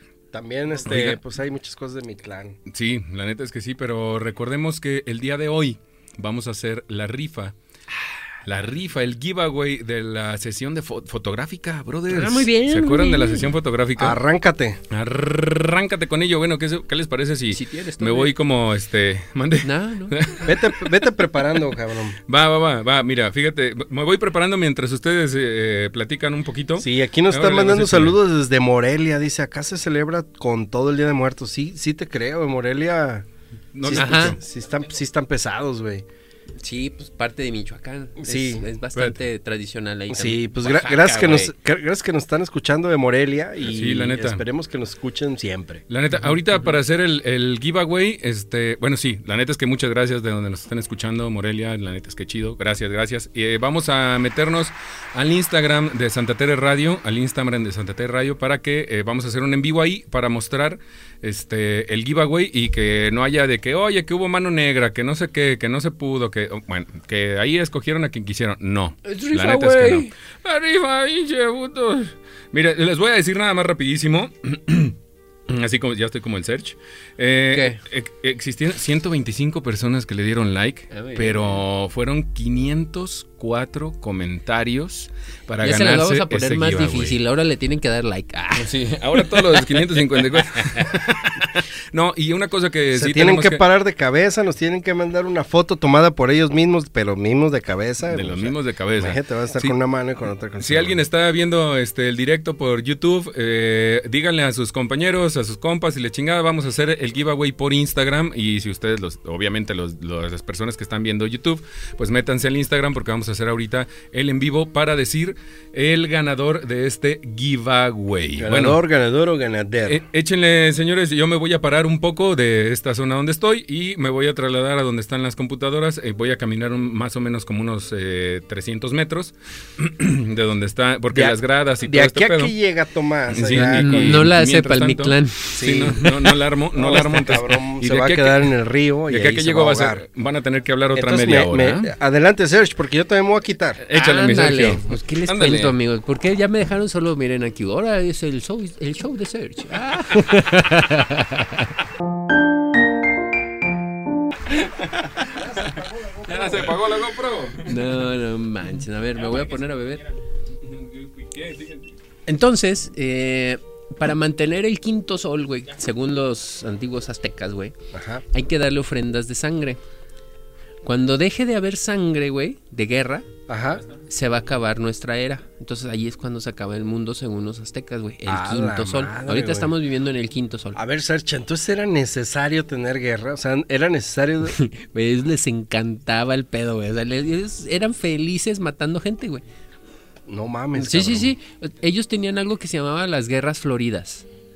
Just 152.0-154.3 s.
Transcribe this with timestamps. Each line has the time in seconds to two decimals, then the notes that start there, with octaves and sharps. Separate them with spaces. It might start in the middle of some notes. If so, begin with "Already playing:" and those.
Already playing: F3
152.29 D4 G6
152.74 A#3 A#6
153.03 C7
153.17 F4
153.33 D7
153.62 F3 D7
154.06 D4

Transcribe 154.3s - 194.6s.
Ya se pagó la GoPro. No, no manches. A ver, me voy a poner a beber. Entonces, eh, para mantener el quinto sol, güey, según los antiguos aztecas, güey, hay que darle ofrendas de sangre. Cuando deje de haber sangre, güey, de guerra, Ajá. se va a acabar nuestra era. Entonces ahí es cuando se acaba el mundo según los aztecas, güey. El quinto sol. madre, Ahorita güey. estamos viviendo en el quinto sol. A ver, Sercha, entonces era necesario tener guerra. O sea, era necesario. Güey, ellos les encantaba el pedo, güey. O sea, les- ellos eran felices matando gente, güey. No mames. Sí, sí, cabrón. sí. Ellos tenían algo que se llamaba las guerras floridas.